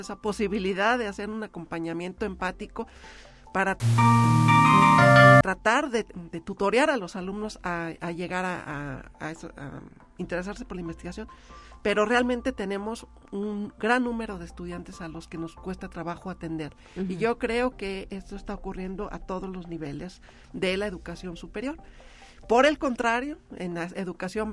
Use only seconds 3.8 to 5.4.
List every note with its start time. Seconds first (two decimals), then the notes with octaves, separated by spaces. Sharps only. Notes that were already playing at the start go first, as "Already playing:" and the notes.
Already playing: A#2
3.98 A#3 A#5 D6
4.24 D#3
4.48 C4 A#5 D6
4.65 C6 D#6
4.73 G3
4.82 A#5 D6
4.98 C3 D5 F5
5.16 D5 F5
5.24 C3